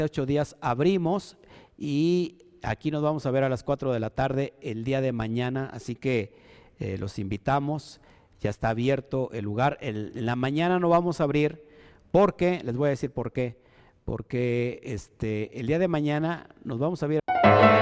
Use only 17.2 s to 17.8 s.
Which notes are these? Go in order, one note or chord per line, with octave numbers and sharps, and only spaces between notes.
F#5
F5
G#2 D5 E5
A3 E5